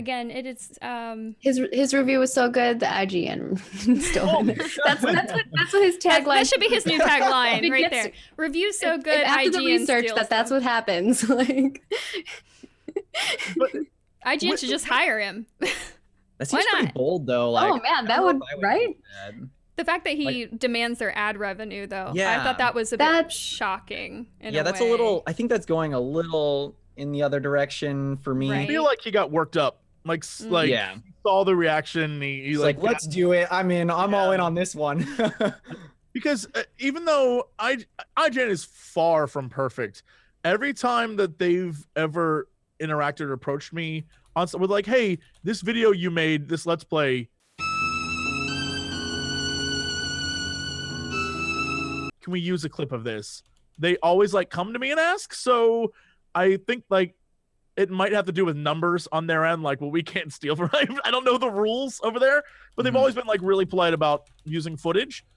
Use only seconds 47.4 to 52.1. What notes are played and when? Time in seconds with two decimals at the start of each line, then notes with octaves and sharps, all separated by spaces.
47.59 F#1 E6
47.81 E2
48.03 E2
48.26 C#3
48.47 F#1 G6
48.69 F#1
48.91 E2 F#6
49.13 C#3
49.35 E2
49.57 C#3
49.80 C#3
50.02 C#3
50.24 F#1
50.46 F#1
50.68 F#1
50.89 E2
51.12 G3 E6
51.34 E3
51.56 C#3
51.78 E3